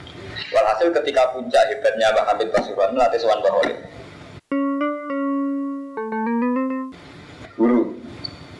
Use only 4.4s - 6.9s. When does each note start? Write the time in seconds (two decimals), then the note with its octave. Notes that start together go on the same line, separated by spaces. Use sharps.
4.52 C#4
4.81 D4
5.10 C#4
5.97 A3
6.12 A3
6.26 A#3
6.42 B3
6.56 C4
6.70 C4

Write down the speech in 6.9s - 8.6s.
Guru.